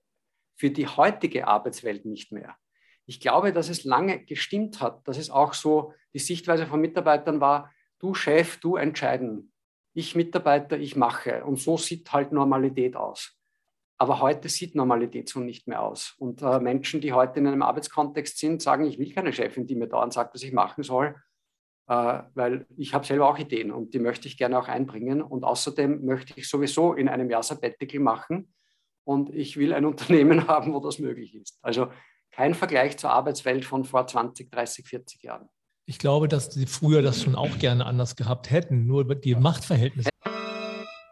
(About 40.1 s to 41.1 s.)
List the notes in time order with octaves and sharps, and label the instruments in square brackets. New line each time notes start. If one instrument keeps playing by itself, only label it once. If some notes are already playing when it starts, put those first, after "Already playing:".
[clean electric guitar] G3 A3 [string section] E5 D#6 E6